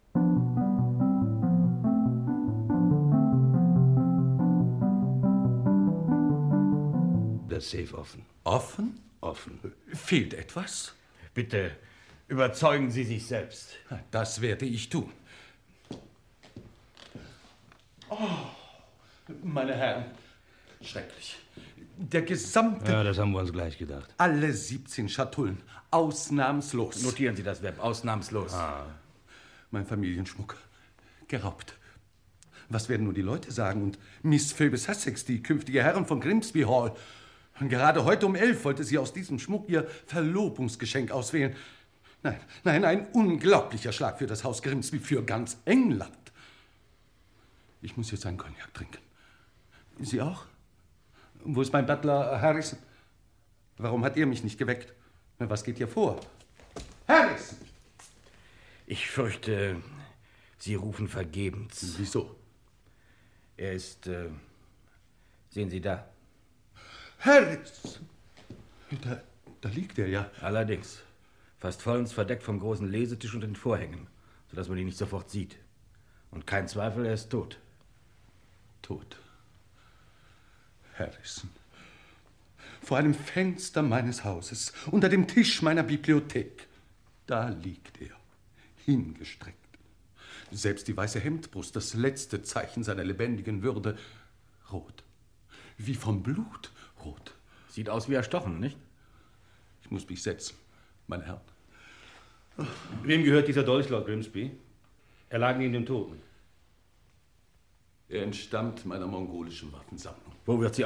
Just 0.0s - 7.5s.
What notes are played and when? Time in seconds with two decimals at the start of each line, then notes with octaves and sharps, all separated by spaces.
0.15 F3 B3 D4
0.36 B2
0.57 G3 B3
0.78 B2
1.00 G3 C4
1.21 A2
1.42 F3 B3
1.63 B2
1.84 A3 C4
2.05 B2
2.27 B3 D4
2.48 A2
2.70 F3 B3 D4
2.91 D3
3.12 A3 C4
3.32 C3
3.54 F3 B3
3.76 C3
3.97 F3 C4
4.18 C3
4.39 F3 B3 D4
4.60 B2
4.81 G3 B3
5.02 C3
5.23 G3 C4
5.45 B2
5.66 G3 D4
5.87 E3
6.08 B3 D4
6.29 D3
6.51 G3 D4
6.72 D3
6.93 F3 B3
7.14 A2